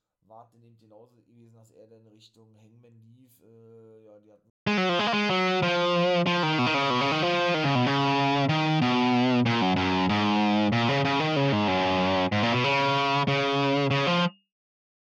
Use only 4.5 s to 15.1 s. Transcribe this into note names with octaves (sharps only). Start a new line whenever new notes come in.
G#3
F#3
F3
G#3
A#3
G#3
F#3
F3
F3
D#3
B2
D#3
C#3
B2
C#3
D#3
F3
D#3
C#3
B2
C#3
D#3
B2
A#2
F#2
F#2
G#2
A#2
C#3
C#3
D#3
C#3
G#2
F#2
G#2
A#2
B2
C#3
C#3
C#3
F3